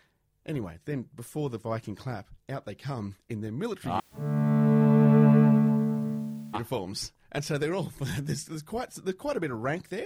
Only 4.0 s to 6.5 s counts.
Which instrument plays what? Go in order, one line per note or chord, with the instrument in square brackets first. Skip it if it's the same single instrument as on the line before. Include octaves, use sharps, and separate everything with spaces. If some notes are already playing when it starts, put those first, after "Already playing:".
[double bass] D3 A3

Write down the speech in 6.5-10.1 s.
uniforms. And so they're all there's, there's quite there's quite a bit of rank there.